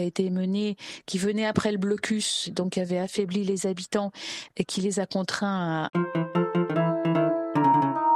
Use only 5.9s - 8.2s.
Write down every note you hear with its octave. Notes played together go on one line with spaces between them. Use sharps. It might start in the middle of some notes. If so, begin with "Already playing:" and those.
F3 C5
E3
F3 A4
F3
D#3
E3 E4
E3
D#3 E4
D3 A#4
C#3
D3
C#3
D#4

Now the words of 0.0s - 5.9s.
a été menée, qui venait après le blocus, donc qui avait affaibli affaibli les habitants et qui les a contraints